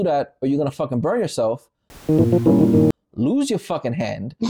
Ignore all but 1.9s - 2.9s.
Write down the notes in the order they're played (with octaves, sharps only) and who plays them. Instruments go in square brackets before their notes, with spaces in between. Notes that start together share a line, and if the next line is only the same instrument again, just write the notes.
[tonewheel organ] D#3
[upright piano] A#2 [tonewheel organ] E3
[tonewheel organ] F3
[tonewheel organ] E3 [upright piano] G3 A#3 C#4 E4
[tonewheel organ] D#3
[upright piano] A#2 [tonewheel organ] D#3